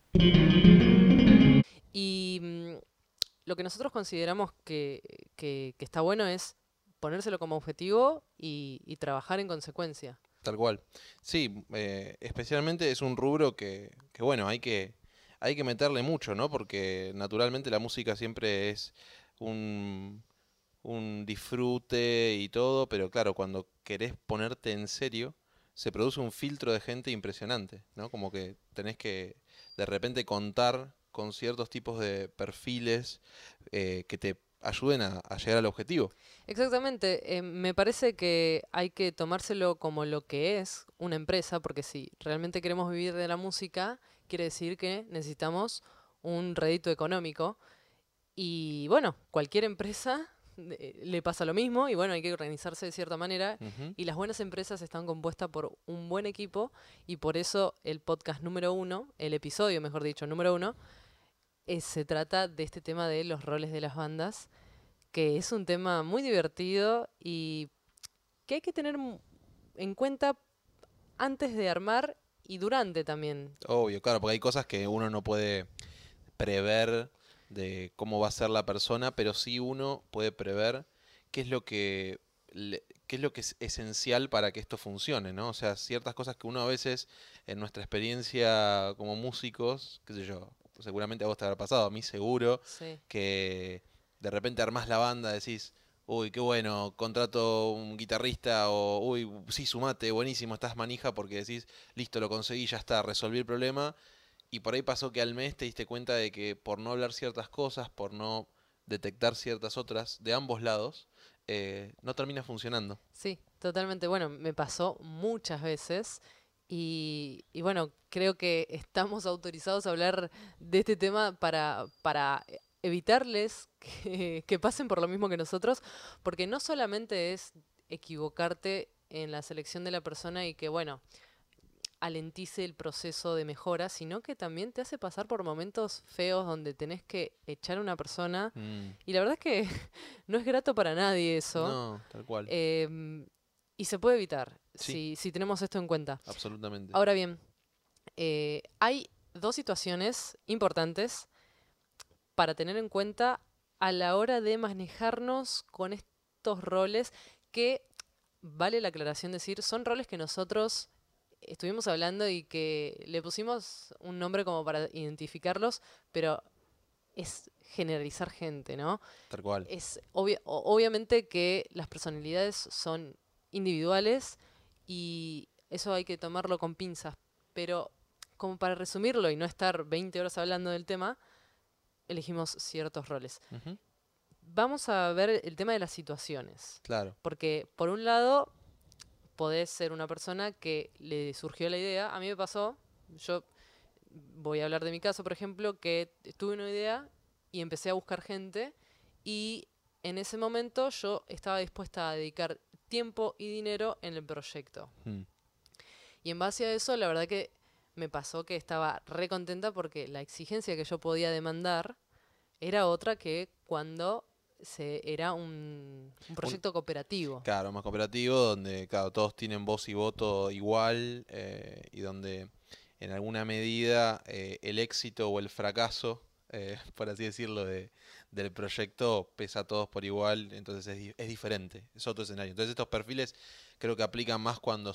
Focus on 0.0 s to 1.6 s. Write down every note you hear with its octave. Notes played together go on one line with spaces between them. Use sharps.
F#3
F3
D#3 F#3
F3
F3 G#3
F#3 A#3
C4
A#3
G#3 C4
C#3 G#3 C4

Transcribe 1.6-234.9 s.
Y mm, lo que nosotros consideramos que, que- está bueno es ponérselo como objetivo y, y trabajar en consecuencia. Tal cual. Sí, eh, especialmente es un rubro que, que, bueno, hay que, hay que meterle mucho, ¿no? Porque naturalmente la música siempre es un, un disfrute y todo, pero claro, cuando querés ponerte en serio, se produce un filtro de gente impresionante, ¿no? Como que tenés que de repente contar con ciertos tipos de perfiles eh, que te ayuden a, llegar al objetivo. Exactamente, eh, me parece que hay que tomárselo como lo que es una empresa, porque si realmente queremos vivir de la música, quiere decir que necesitamos un rédito económico. Y bueno, cualquier empresa eh, le pasa lo mismo y bueno, hay que organizarse de cierta manera. Y las buenas empresas están compuestas por un buen equipo y por eso el podcast número uno, el episodio mejor dicho, número uno, eh, se trata de este tema de los roles de las bandas, que es un tema muy divertido y que hay que tener en cuenta antes de armar y durante también. Obvio, claro, porque hay cosas que uno no puede prever de cómo va a ser la persona, pero sí uno puede prever qué es lo que qué es lo que es esencial para que esto funcione, ¿no? O sea, ciertas cosas que uno a veces en nuestra experiencia como músicos, qué sé yo, seguramente a vos te habrá pasado, a mí seguro, Sí. que de repente armás la banda, decís, uy, qué bueno, contrato un guitarrista o, uy, sí, sumate, buenísimo, estás manija porque decís, listo, lo conseguí, ya está, resolví el problema. Y por ahí pasó que al mes te diste cuenta de que por no hablar ciertas cosas, por no detectar ciertas otras de ambos lados, eh, no termina funcionando. Sí, totalmente. Bueno, me pasó muchas veces y, y bueno, creo que estamos autorizados a hablar de este tema para, para evitarles que, que pasen por lo mismo que nosotros, porque no solamente es equivocarte en la selección de la persona y que, bueno, alentice el proceso de mejora, sino que también te hace pasar por momentos feos donde tenés que echar a una persona. Mm, Y la verdad es que no es grato para nadie eso. no, tal cual. Eh, y se puede evitar Sí. si, si tenemos esto en cuenta. absolutamente. Ahora bien, eh, hay dos situaciones importantes para tener en cuenta a la hora de manejarnos con estos roles que, vale la aclaración decir, son roles que nosotros estuvimos hablando y que le pusimos un nombre como para identificarlos, pero es generalizar gente, ¿no? tal cual. Es obvia- obviamente que las personalidades son individuales y eso hay que tomarlo con pinzas, pero como para resumirlo y no estar 20 horas hablando del tema, elegimos ciertos roles. Vamos a ver el tema de las situaciones, Claro. porque por un lado podés ser una persona que le surgió la idea, a mí me pasó, yo voy a hablar de mi caso, por ejemplo, que tuve una idea y empecé a buscar gente y en ese momento yo estaba dispuesta a dedicar tiempo y dinero en el proyecto. Mm, Y en base a eso, la verdad que me pasó que estaba re contenta porque la exigencia que yo podía demandar era otra que cuando se era un, un proyecto cooperativo. Claro, más cooperativo, donde claro, todos tienen voz y voto igual eh, y donde en alguna medida eh, el éxito o el fracaso eh, por así decirlo, de, del proyecto pesa a todos por igual, entonces es, es diferente, es otro escenario. Entonces estos perfiles creo que aplican más cuando